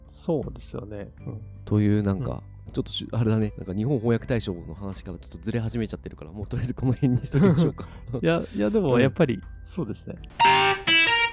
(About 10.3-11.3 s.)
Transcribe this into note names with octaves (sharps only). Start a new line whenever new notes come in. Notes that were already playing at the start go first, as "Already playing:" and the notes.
G4 A#5
E4
A#4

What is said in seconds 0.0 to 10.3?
そうですよね。うんというなんか、ちょっとし あれだね、なんか日本翻訳大賞の話からちょっとずれ始めちゃってるから、もうとりあえずこの辺にしときましょうか。いや、いやでもうんやっぱり、そうですね。